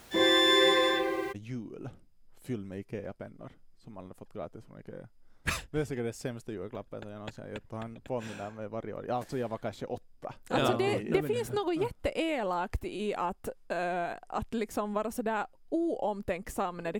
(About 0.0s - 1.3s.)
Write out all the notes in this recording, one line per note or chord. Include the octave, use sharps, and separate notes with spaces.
E4 F#4 G4 C5 A6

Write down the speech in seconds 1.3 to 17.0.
jul, fylld med Ikea-pennor, som man hade fått gratis från Ikea. Det är säkert det sämsta julklappen som jag någonsin har gett och han påminner mig varje år. Alltså jag var kanske åtta. Alltså Ja. det, det finns något jätteelakt i att, eh, att liksom vara sådär oomtänksam när det